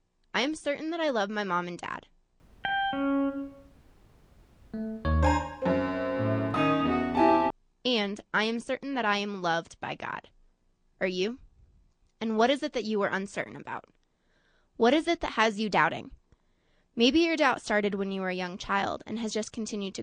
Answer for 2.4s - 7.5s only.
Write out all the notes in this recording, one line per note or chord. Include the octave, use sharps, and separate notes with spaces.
G5
C#4
A3
D#2 D#3 C#5
D4 C5 G#5 A#5
F#2 C4
A2
D#3 C#4 D#4 D#6
E2 F#4
C4 E4 G4 G#5 A5